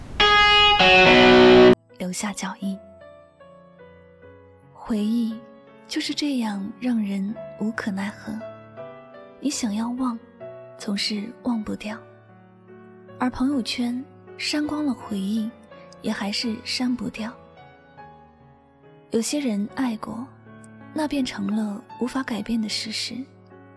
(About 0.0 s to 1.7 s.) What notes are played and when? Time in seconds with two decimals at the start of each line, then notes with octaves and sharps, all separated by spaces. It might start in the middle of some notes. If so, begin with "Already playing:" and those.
0.21 G#4
0.80 F#3
1.06 B2 F#3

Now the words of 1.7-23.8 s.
留下脚印。回忆就是这样让人无可奈何。你想要忘，总是忘不掉；而朋友圈删光了回忆，也还是删不掉。有些人爱过，那便成了无法改变的事实，